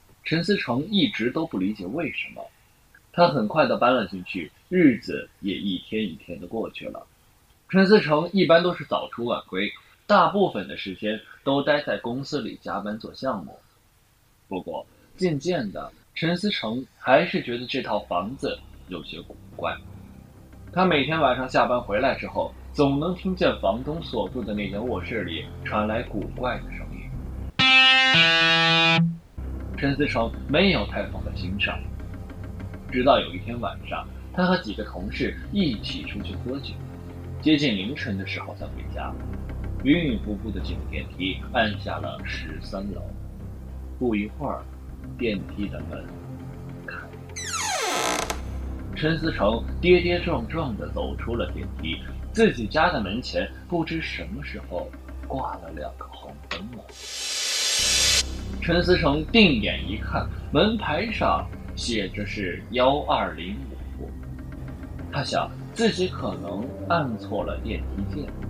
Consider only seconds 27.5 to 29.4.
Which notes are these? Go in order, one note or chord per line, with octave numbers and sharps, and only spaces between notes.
C4
E3